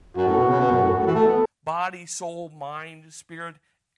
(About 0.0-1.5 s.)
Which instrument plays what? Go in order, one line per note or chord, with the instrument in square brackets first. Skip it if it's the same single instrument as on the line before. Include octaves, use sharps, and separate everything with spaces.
[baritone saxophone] F#2 [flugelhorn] F#4
[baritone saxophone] A2
B2
C#3
B2
F#2
A2
F#2
A2
E3
[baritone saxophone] A3 [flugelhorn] A4
[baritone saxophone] B3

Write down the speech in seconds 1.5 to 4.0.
body, soul, mind, spirit,